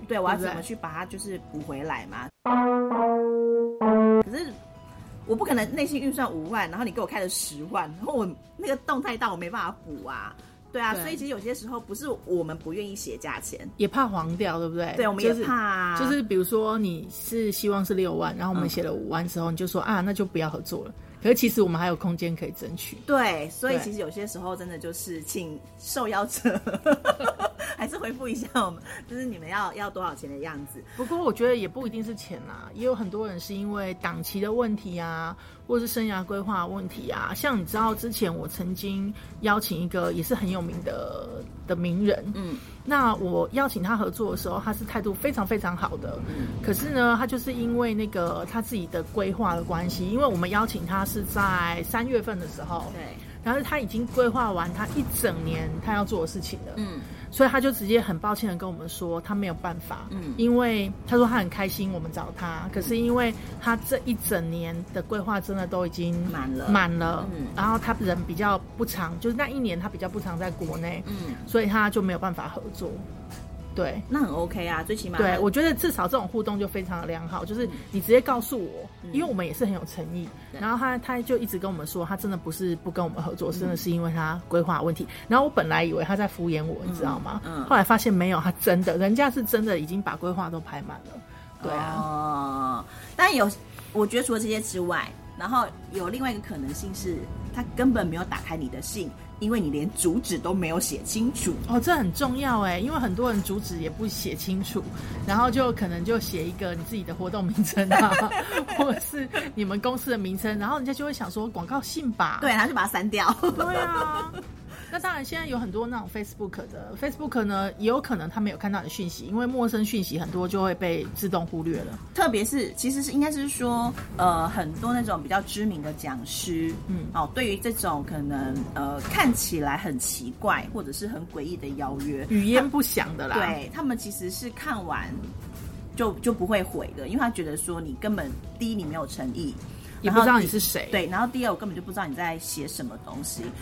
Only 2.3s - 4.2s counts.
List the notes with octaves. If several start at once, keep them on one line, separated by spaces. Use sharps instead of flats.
B3
A#3
A3